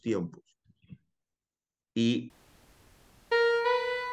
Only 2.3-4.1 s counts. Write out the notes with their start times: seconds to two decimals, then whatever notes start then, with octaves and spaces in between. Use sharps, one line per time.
3.31 A#4
3.65 B4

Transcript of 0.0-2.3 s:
tiempos. Y